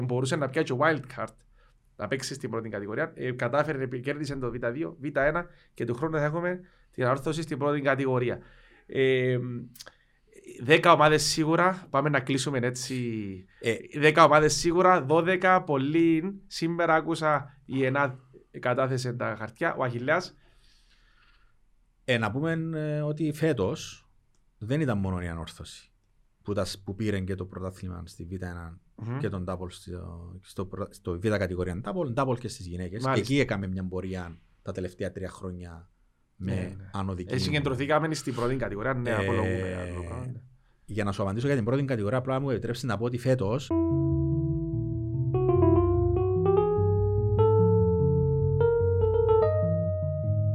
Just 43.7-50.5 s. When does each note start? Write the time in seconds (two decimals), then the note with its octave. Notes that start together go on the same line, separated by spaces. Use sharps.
43.71 F2 E4
43.91 C#3
44.12 D#2
44.32 D#3
44.53 A#1
44.73 A#2
44.93 E2
45.14 C3
45.34 G#1 F#4
45.49 F4
45.55 F#2
45.62 E4
45.75 C2 F4
45.95 A#2
46.16 G2 F#4
46.36 E3
46.46 G4
46.57 A1 G#4
46.77 G2
46.97 B1
47.18 A2
47.38 G#2 A4
47.59 F3
47.79 F2
48.00 C#3
48.20 A1
48.40 G2
48.60 G#1 A#4
48.80 F#2
49.01 A#1 A4
49.14 A#4
49.21 A2
49.29 A4
49.41 G2 D#5
49.63 E3
49.83 F#2
50.02 D3
50.24 G#2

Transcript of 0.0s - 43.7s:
μπορούσε να πιάσει wild card να παίξει στην πρώτη κατηγορία. Ε, κατάφερε, κέρδισε το Β2, Β1 και του χρόνου θα έχουμε την ανόρθωση στην πρώτη κατηγορία. Ε, Δέκα ομάδες σίγουρα, πάμε να κλείσουμε έτσι. Ε, Δέκα ομάδες σίγουρα, 12 πολύ. Σήμερα άκουσα η ΕΝΑ κατάθεσε τα χαρτιά, ο Αχιλέας. Ε, να πούμε ε, ότι φέτος δεν ήταν μόνο η ανόρθωση που, τα, που πήρε και το πρωτάθλημα στη Β1 και τον Double στο, στο, πρωτά- στο Β κατηγορία Double, Double και στις γυναίκες. Και Μάλιστα. εκεί έκαμε μια πορεία τα τελευταία τρία χρόνια με Ναι, ναι. ανωδική. Ε, συγκεντρωθήκαμε στην πρώτη κατηγορία, ναι, Ε, απολογούμε. άλλο πράγμα, ναι. Για να σου απαντήσω για την πρώτη κατηγορία, απλά μου επιτρέψει να πω ότι φέτος,